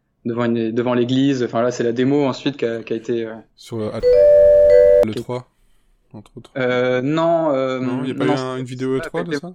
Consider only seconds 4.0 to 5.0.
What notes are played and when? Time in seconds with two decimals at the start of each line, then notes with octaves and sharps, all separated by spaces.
4.03 B4
4.13 D5
4.70 B4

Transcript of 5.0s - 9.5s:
l'E3, entre autres. euh, non, euh, non, il n'y a pas eu un- une vidéo ça E3 a de ça?